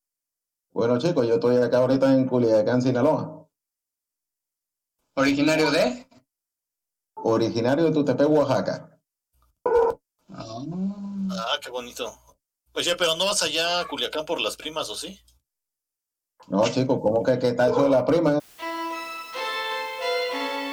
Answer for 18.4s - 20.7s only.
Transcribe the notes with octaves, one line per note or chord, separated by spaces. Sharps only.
E4
E6
A4 C5
C5
B4 F5
C#4 A4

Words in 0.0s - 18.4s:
Bueno, chicos, yo estoy acá ahorita en Culiacán, Sinaloa. Originario de. Originario de Tutepec, Oaxaca. Ah, Ah, qué bonito. Oye, pero no vas allá a Culiacán por las primas, ¿o sí? No, chicos, ¿cómo que, que está eso de la prima?